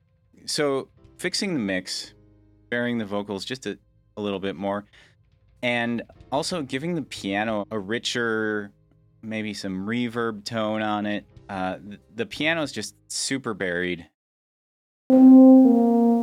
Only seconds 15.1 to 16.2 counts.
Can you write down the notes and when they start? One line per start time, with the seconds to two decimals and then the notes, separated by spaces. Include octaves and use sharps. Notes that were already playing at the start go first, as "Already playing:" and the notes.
Already playing: C4
15.65 A#3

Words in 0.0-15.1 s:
So, fixing the mix, varying the vocals just a, a little bit more, and also giving the piano a richer maybe some reverb tone on it. Uh, th- the piano's just super buried.